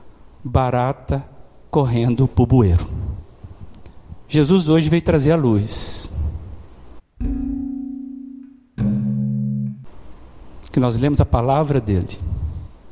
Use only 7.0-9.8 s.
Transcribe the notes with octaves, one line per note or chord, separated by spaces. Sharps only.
B3 C#4
C3 G#3